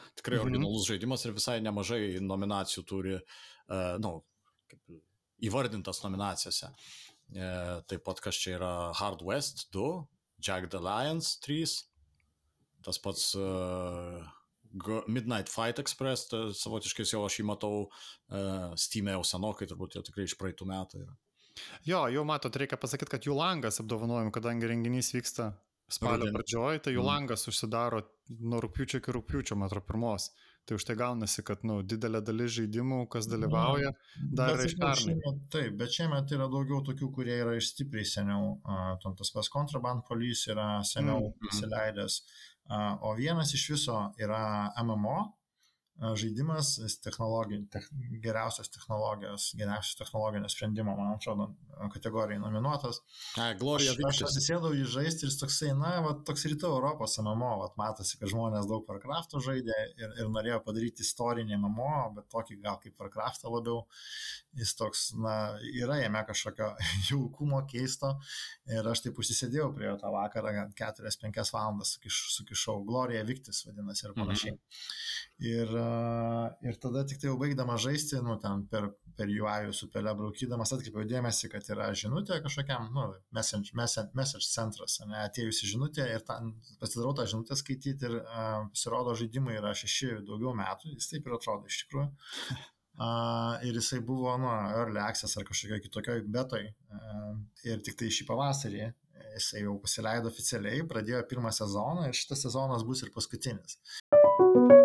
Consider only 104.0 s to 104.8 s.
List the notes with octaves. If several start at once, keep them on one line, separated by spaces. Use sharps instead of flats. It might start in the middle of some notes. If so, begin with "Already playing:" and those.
D5
B5
F#4
B3
C#5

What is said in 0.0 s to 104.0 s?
tikrai mhm. originalus žaidimas ir visai nemažai nominacijų turi, na, nu, kaip įvardintas nominacijose. Taip pat kas čia yra Hard West 2, Jack the Lions 3, tas pats uh, Midnight Fight Express, tai savotiškai jau aš jį matau uh, Steam'e jau senokai, turbūt jau tikrai iš praeitų metų yra. Jo, jau matot, reikia pasakyti, kad jų langas apdovanojimų, kadangi renginys vyksta spalio Rudenį. pradžioj, tai jų mm. langas užsidaro nuo rūpiučio iki rūpiučio, man atrodo, pirmos. Tai už tai gaunasi, kad nu, didelė dalis žaidimų, kas dalyvauja, dar yra iš pernai. Taip, bet šiemet yra daugiau tokių, kurie yra iš stipriai seniau. Uh, tas pas Contraband Police yra seniau mm. įsileidęs. Mm o vienas iš viso yra MMO žaidimas, technologi, te, geriausios technologijos, geriausios technologinio sprendimo, man atrodo, kategorijai nominuotas. A, Glorija Aš, aš atsisėdau į žaisti ir toksai, na, va, toks rytų Europos MMO, va, matosi, kad žmonės daug Warcraft'o žaidė ir, ir norėjo padaryti istorinį MMO, bet tokį gal kaip Warcraft'ą labiau. Jis toks, na, yra jame kažkokio jaukumo keisto ir aš taip užsisėdėjau prie jo tą vakarą, 4-5 valandas sukiš, sukišau, Glorija Viktis vadinasi ir panašiai. Mhm. Ir ir tada tik tai jau baigdama žaisti, nu, ten per, per UI su pele braukydamas atkreipiau dėmesį, kad yra žinutė kažkokiam, nu, message, message, message centras, ne, atėjusi žinutė ir ten pasidarau tą žinutę skaityti ir uh, pasirodo žaidimai yra šeši daugiau metų, jis taip ir atrodo iš tikrųjų. Uh, ir jisai buvo, nu, early access ar kažkokioj kitokioj betoj. Uh, ir tik tai šį pavasarį jisai jau pasileido oficialiai, pradėjo pirmą sezoną ir šitas sezonas bus ir paskutinis.